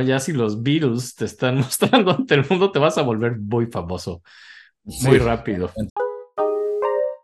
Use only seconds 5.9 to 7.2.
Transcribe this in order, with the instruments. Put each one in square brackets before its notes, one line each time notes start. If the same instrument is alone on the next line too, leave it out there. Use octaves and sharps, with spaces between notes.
[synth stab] G#4 B4
[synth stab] D#4 G4 D#5 [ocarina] G#4
[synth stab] C5 D5 A#5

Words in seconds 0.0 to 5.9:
Ya si los Beatles te están mostrando ante el mundo, te vas a volver muy famoso, muy Sí, rápido.